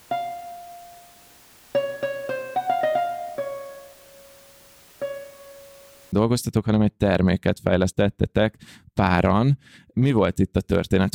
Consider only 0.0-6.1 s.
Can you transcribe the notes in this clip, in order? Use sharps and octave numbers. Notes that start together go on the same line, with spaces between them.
F5
C#5
C#5
C5
F#5
F5
D#5
F5
C#5
C#5